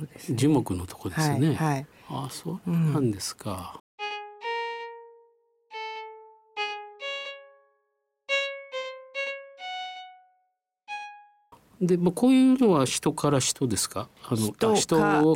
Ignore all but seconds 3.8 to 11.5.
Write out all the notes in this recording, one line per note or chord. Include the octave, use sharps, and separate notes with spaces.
G#4
A#4
A4
G#4
C#5
C#5
C5
C#5
F#5
G#5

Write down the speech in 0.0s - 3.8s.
樹木のとこですね。はい、はい、あそうなんですか。